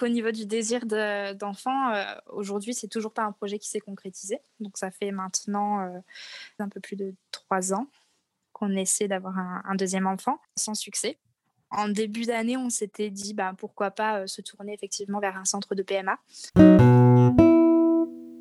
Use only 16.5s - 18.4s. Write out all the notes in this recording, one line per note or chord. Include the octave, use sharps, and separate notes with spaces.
F#3 D#4
B2
E4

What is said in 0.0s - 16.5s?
au niveau du désir d'enfant, euh, aujourd'hui c'est toujours pas un projet qui s'est concrétisé. Donc ça fait maintenant un peu plus de trois ans qu'on essaie d'avoir un, deuxième enfant sans succès. En début d'année, on s'était dit bah, pourquoi pas euh, se tourner effectivement vers un centre de PMA.